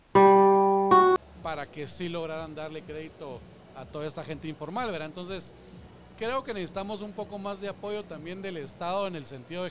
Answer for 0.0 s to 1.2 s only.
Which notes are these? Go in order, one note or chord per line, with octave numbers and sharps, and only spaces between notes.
G3
F#4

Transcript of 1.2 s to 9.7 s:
para que sí lograran darle crédito a toda esta gente informal, ¿verdad? Entonces, creo que necesitamos un poco más de apoyo también del Estado en el sentido de